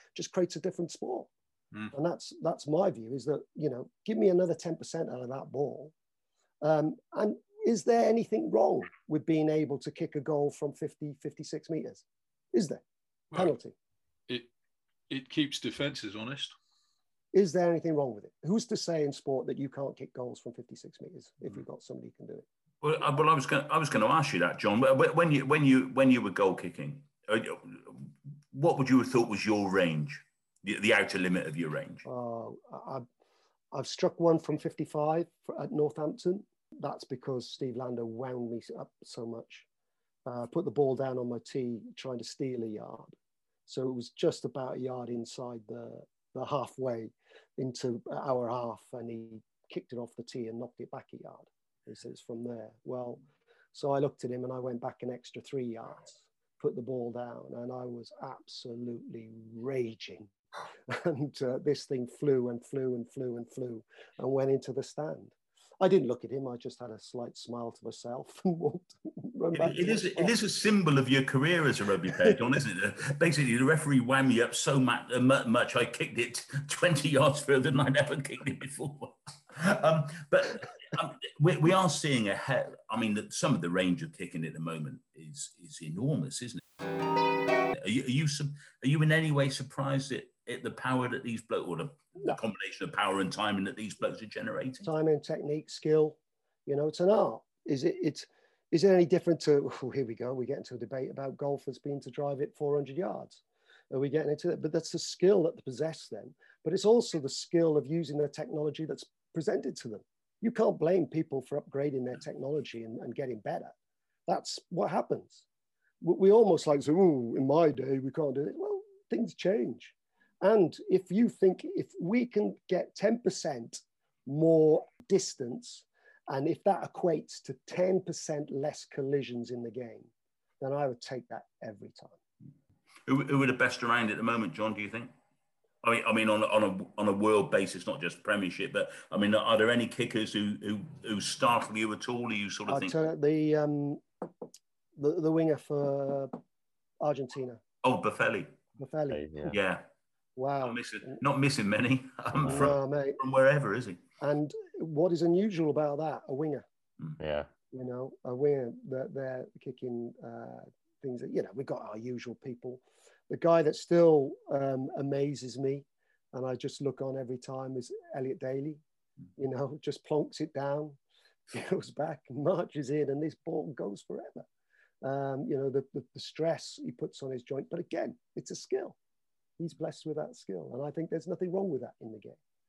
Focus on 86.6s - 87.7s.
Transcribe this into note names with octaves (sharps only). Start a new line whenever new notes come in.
F#2 E3 G3
D#3 A#5
B4
F#4 D#5 E5 G5